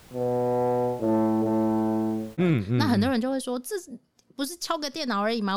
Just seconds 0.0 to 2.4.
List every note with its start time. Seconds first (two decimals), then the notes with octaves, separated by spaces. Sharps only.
0.14 B2
1.00 A2
1.43 A2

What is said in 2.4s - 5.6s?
嗯嗯、那很多人就会说这是。不是敲个电脑而已吗？